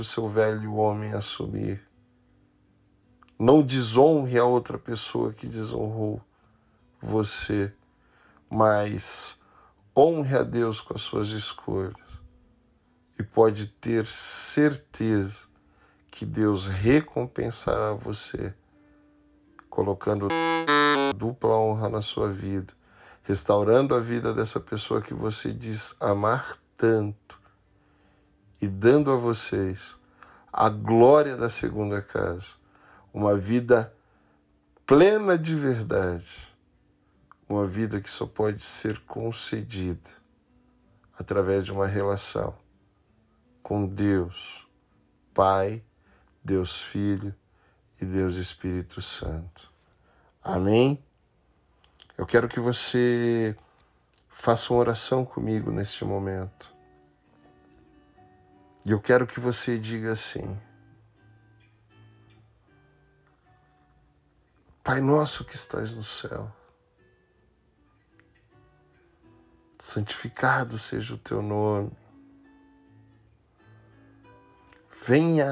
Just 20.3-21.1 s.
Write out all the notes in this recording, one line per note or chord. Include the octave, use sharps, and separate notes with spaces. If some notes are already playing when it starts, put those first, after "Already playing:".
Already playing: E3
D3
C#3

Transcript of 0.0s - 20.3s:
seu velho homem assumir. Não desonre a outra pessoa que desonrou você, mas honre a Deus com as suas escolhas. E pode ter certeza que Deus recompensará você, colocando